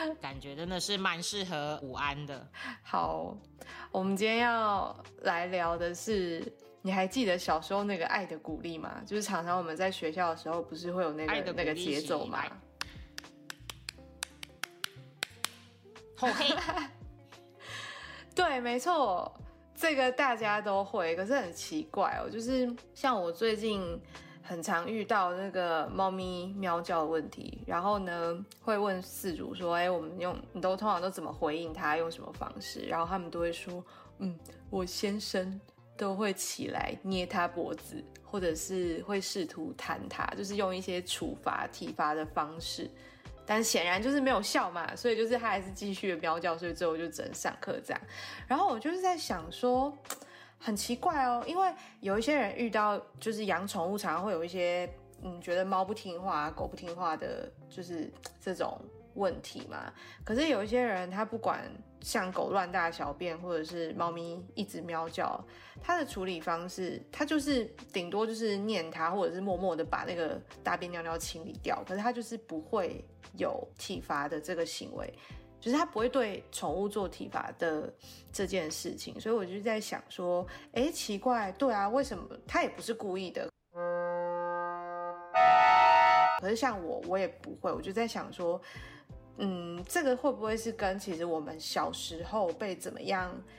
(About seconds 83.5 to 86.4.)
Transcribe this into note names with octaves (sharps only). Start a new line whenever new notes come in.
F3
E5 F#5 A5 A#5 D#6 F#6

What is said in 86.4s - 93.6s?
可是像我，我也不会。我就在想说。嗯，这个会不会是跟其实我们小时候被怎么样